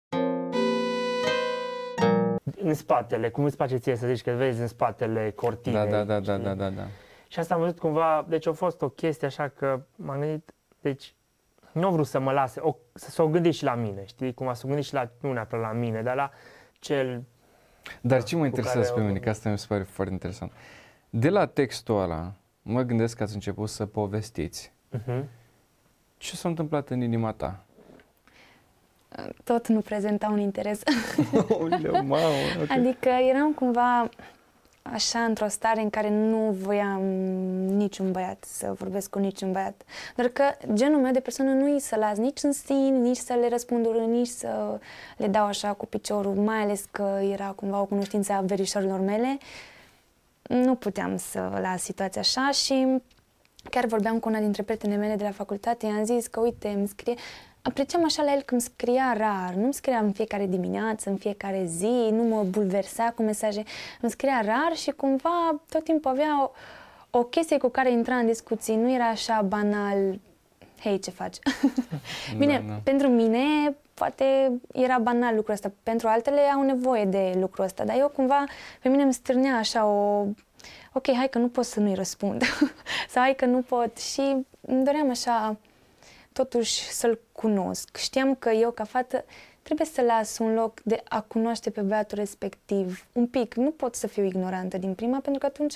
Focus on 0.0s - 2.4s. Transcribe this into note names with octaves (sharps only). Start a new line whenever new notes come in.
F3 C4 A#4 C#5
A#3 G4 B4
C5 D#5
A#2 F3 G3 F5 A#5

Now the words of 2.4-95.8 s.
în spatele, cum îți place ție să zici că vezi în spatele cortinei. Da, da, da, da, știi? da, da, da. Și asta am văzut cumva, deci a fost o chestie așa că m-am gândit, deci nu au vrut să mă lase, o, să s-o gândit și la mine, știi? Cum s-o gândit și la, nu neapărat la mine, dar la cel, Dar ce mă Cu interesează care pe o- mine, că asta mi se pare foarte interesant. De la textul ăla, mă gândesc că ați început să povestiți. uh-huh. Ce s-a întâmplat în inima ta? Tot nu prezenta un interes. Oleu, mamă, ok. Adică eram cumva așa într-o stare în care nu voiam niciun băiat să vorbesc cu niciun băiat. Doar că genul meu de persoană nu e să las nici în sin, nici să le răspund urât, nici să le dau așa cu piciorul, mai ales că era cumva o cunoștință a verișorilor mele. Nu puteam să las situația așa și chiar vorbeam cu una dintre prietenele mele de la facultate, i-am zis că uite, îmi scrie, apreciam așa la el că îmi scria rar, nu îmi scria în fiecare dimineață, în fiecare zi, nu mă bulversa cu mesaje, îmi scria rar și cumva tot timpul avea o, o chestie cu care intra în discuții, nu era așa banal, hei, ce faci? Bine, Da, da. pentru mine poate era banal lucrul ăsta, pentru altele au nevoie de lucrul ăsta, dar eu cumva, pe mine îmi stârnea așa o, ok, hai că nu pot să nu-i răspund, sau hai că nu pot și îmi doream așa totuși să-l cunosc. Știam că eu, ca fată, trebuie să las un loc de a cunoaște pe băiatul respectiv. Un pic. Nu pot să fiu ignorantă din prima, pentru că atunci